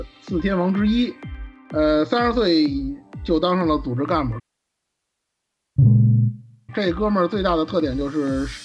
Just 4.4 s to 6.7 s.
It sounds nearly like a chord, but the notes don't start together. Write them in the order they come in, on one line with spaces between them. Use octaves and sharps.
C#3 A#2 G#3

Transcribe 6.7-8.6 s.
这哥们儿最大的特点就是